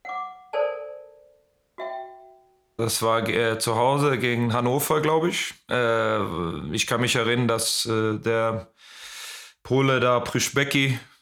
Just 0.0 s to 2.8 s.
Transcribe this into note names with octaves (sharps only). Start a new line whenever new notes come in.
F#5 D6
A4 A#4 C5 D5 G#5 A5
F#4 E5 G5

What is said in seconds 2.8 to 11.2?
Das war äh, zu Hause gegen Hannover, glaube ich. Äh, ich kann mich erinnern, dass äh, der Pole da, Pryszbecki,